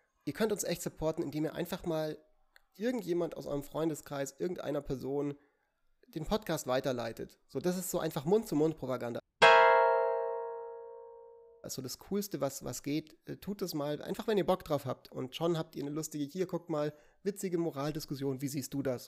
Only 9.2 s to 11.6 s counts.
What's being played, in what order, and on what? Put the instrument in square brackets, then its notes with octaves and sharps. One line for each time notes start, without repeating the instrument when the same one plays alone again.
[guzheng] A#4 C5 C#5 E5 G#5 B5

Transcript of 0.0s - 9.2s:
ihr könnt uns echt supporten, indem ihr einfach mal irgendjemand aus eurem Freundeskreis, irgendeiner Person den Podcast weiterleitet. So, das ist so einfach Mund-zu-Mund-Propaganda.